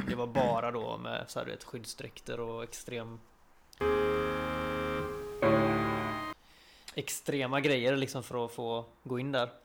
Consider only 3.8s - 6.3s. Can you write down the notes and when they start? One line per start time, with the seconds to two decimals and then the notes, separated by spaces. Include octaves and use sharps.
3.81 D#2 C4 G#4 D6
5.42 D2 A2 D#4 G4 C#5 C6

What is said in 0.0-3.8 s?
Det var bara då med så här, vet, skyddsdräkter och extrem